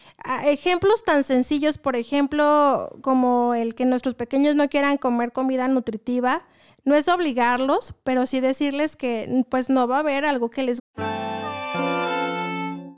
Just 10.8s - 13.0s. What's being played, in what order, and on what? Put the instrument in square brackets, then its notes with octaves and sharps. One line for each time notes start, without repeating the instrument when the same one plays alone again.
[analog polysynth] G2 G5 [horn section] E3 A3 [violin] C4 A5
[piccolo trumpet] D5
[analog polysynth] F3 C#4 [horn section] B4 F5
[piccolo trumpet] A4